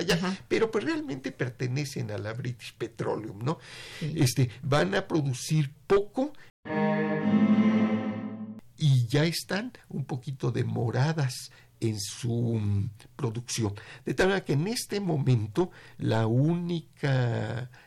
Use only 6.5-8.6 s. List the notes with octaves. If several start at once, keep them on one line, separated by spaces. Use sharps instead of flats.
D#3 G#3
A2 F3 G#3 A3 C4